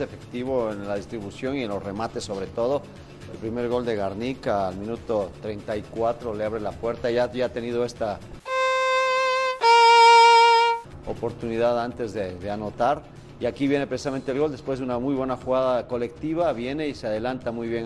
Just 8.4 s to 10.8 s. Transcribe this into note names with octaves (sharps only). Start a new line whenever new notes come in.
C5
A#4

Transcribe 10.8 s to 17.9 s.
oportunidad antes de, de anotar. y aquí viene precisamente el gol después de una muy buena jugada colectiva, viene y se adelanta muy bien